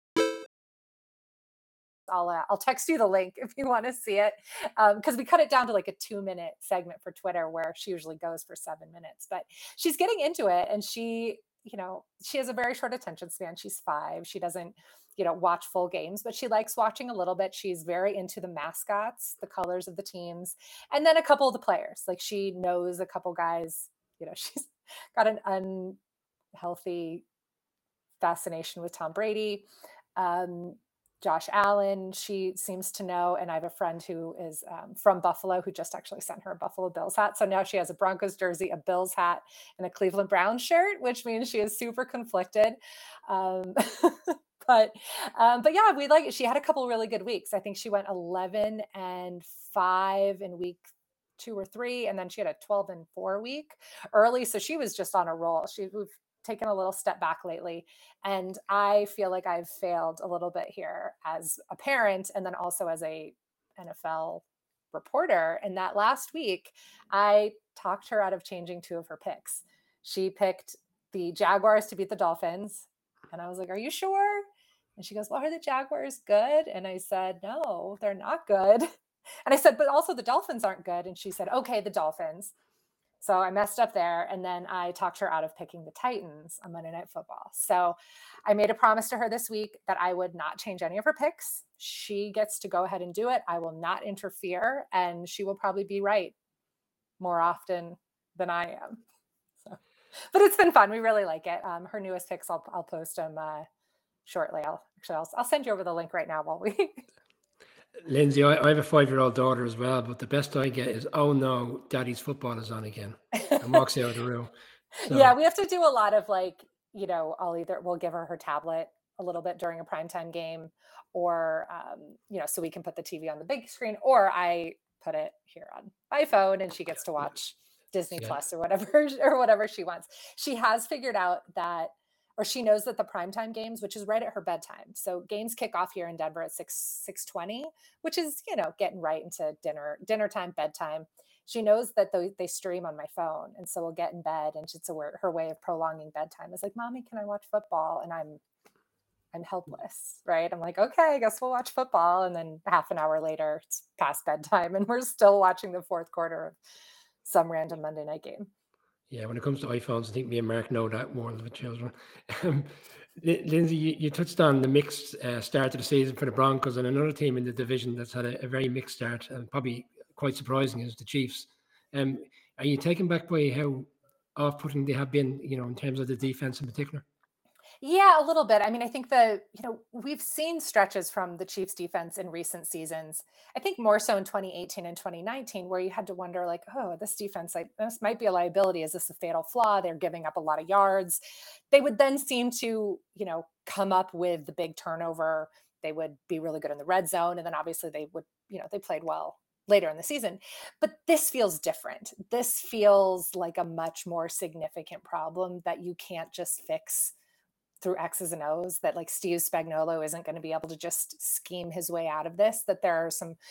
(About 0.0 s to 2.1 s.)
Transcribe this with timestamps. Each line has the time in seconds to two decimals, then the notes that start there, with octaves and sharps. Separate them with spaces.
0.16 E4 A4 C5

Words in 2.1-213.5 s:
I'll uh, i'll text you the link if you want to see it. Because um, we cut it down to like a two minute segment for twitter where she usually goes for seven minutes but she's getting into it and she you know she has a very short attention span. She's five. She doesn't you know watch full games but she likes watching a little bit. She's very into the mascots the colors of the teams and then a couple of the players. Like she knows a couple guys. You know she's got an unhealthy fascination with Tom Brady. Um, Josh Allen, she seems to know. And I have a friend who is um, from Buffalo who just actually sent her a Buffalo Bills hat. So now she has a Broncos jersey, a Bills hat, and a Cleveland Browns shirt, which means she is super conflicted. Um, but um, but yeah, we like. She had a couple really good weeks. I think she went 11 and five in week two or three, and then she had a 12 and four week early. So she was just on a roll. She we've taken a little step back lately. And I feel like I've failed a little bit here as a parent and then also as a NFL reporter. And that last week, I talked her out of changing two of her picks. She picked the Jaguars to beat the Dolphins. And I was like, Are you sure? And she goes, Well, are the Jaguars good? And I said, No, they're not good. And I said, But also the Dolphins aren't good. And she said, Okay, the Dolphins. So I messed up there. And then I talked her out of picking the Titans on Monday Night Football. So I made a promise to her this week that I would not change any of her picks. She gets to go ahead and do it. I will not interfere. And she will probably be right more often than I am. So, but it's been fun. We really like it. Um, her newest picks, I'll, I'll post them uh, shortly. I'll actually, I'll, I'll send you over the link right now while we Lindsay, I, I, have a five-year-old daughter as well, but the best I get is, "Oh no, Daddy's football is on again," and walks out of the room. So. Yeah, we have to do a lot of like, you know, I'll either we'll give her her tablet a little bit during a primetime game, or um, you know, so we can put the TV on the big screen, or I put it here on my phone and she gets to watch Disney yeah. Plus or whatever or whatever she wants. She has figured out that or she knows that the primetime games, which is right at her bedtime. So games kick off here in Denver at 6 620, which is, you know, getting right into dinner, dinner time, bedtime. She knows that they, they stream on my phone. And so we'll get in bed and it's a, her way of prolonging bedtime is like, mommy, can I watch football? And I'm I'm helpless, right? I'm like, okay, I guess we'll watch football. And then half an hour later, it's past bedtime, and we're still watching the fourth quarter of some random Monday night game. Yeah, when it comes to iPhones, I think me and Mark know that more than the children. Um, Lindsay, you, you, touched on the mixed uh, start to the season for the Broncos, and another team in the division that's had a, a very mixed start, and probably quite surprising is the Chiefs. Um, are you taken back by how off-putting they have been, you know, in terms of the defense in particular? Yeah, a little bit. I mean, I think the, you know, we've seen stretches from the Chiefs defense in recent seasons. I think more so in 2018 and 2019, where you had to wonder, like, oh, this defense, like, this might be a liability. Is this a fatal flaw? They're giving up a lot of yards. They would then seem to, you know, come up with the big turnover. They would be really good in the red zone. And then obviously they would, you know, they played well later in the season. But this feels different. This feels like a much more significant problem that you can't just fix through X's and O's that like Steve Spagnuolo isn't going to be able to just scheme his way out of this, that there are some